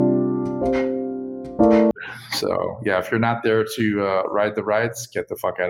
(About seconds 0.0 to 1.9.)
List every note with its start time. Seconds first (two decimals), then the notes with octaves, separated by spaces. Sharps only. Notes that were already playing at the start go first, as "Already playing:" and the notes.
Already playing: C3 G3 D4 F4
0.61 C4 G4 C5 F5
1.59 A3 E4 A#4 D5 F5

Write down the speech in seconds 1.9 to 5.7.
so yeah if you're not there to uh, ride the rides get the fuck out